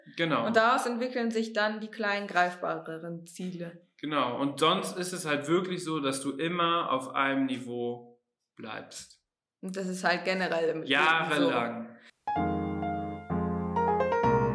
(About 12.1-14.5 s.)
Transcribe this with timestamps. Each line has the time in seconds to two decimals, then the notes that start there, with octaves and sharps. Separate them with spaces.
12.27 G#5
12.36 F2 D#3 G#3 F5
12.82 F5
13.30 F2 F3 G#3
13.76 A#4 A#5
13.87 G#4 G#5
14.00 C5 C6
14.12 A#4 A#5
14.23 C2 A#2 G#3 A#4 A#5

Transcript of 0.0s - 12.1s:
Genau. Und daraus entwickeln sich dann die kleinen, greifbareren Ziele. Genau. Und sonst ist es halt wirklich so, dass du immer auf einem Niveau bleibst. Und das ist halt generell im Leben Jahrelang.